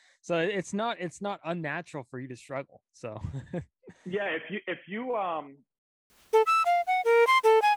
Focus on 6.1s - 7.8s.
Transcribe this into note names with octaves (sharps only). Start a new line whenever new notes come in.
A4
E6
F5
F#5
A#4
C6
A4
G#5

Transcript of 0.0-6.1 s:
so it's not it's not unnatural for you to struggle. So, yeah, if you if you um,